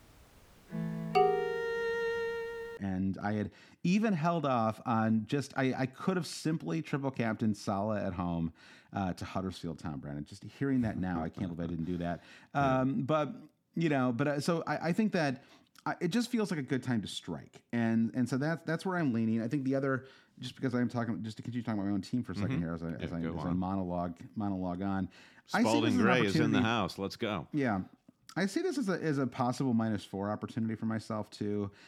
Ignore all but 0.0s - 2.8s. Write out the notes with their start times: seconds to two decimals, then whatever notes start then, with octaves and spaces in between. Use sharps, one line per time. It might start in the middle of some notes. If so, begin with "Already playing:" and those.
0.68 E3 A3
1.15 G4 G#4 A#4 F#5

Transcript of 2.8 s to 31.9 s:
And I had even held off on just, I, I could have simply triple captained Salah at home uh, to Huddersfield Town, Brandon. Just hearing that now, I can't believe I didn't do that. Um, but, you know, but uh, so I, I think that it just feels like a good time to strike, and and so that's that's where I'm leaning. I think the other, just because I'm talking, just to continue talking about my own team for a 2nd mm-hmm. here as I yeah, as, I, as I monologue monologue on. Spalding Gray is in the house. Let's go. Yeah, I see this as a, as a possible minus four opportunity for myself too.